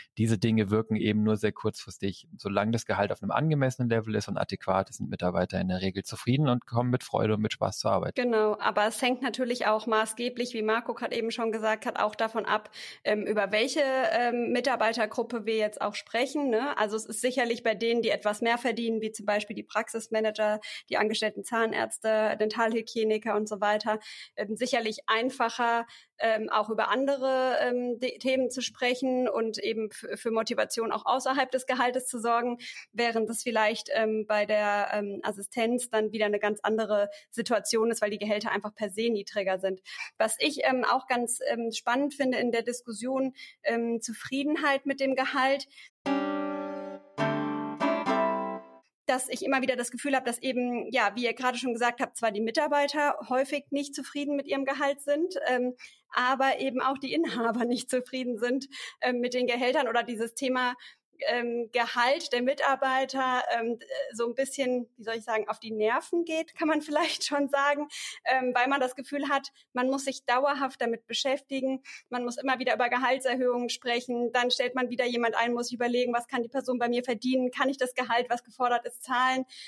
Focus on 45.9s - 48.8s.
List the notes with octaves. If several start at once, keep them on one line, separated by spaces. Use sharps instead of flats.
G3 C#4 D4
D3 G3 A3 C4 D4
G3 A3 C#4 D4 E4 F4
G3 C4 E4 A4 E5